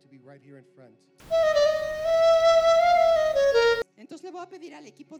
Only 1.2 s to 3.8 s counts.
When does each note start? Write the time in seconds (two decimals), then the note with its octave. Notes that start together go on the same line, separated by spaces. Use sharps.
1.31 E5
1.43 D#5
1.55 D5
1.66 D#5
2.05 E5
2.79 F5
2.97 E5
3.16 D#5
3.34 C#5
3.53 A#4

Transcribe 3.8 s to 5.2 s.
Entonces le voy a pedir al equipo